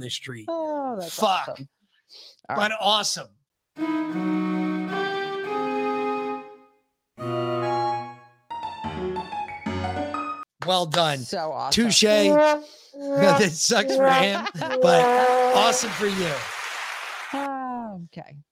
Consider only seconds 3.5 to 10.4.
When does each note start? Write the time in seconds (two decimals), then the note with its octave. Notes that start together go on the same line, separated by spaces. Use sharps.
3.77 D#4 E4
4.10 F#3 D#4
4.88 G4
5.45 C4 G#4
7.19 B2 F4 D#5
7.62 G#5 C#6
8.50 A#5
8.63 A5
8.84 D#2
8.97 F#3
9.16 A5
9.32 G#5
9.48 C#7
9.66 F#2
9.84 F#5
9.96 D4
10.14 D#6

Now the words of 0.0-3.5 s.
the street. Oh, that's Fuck. awesome. But awesome.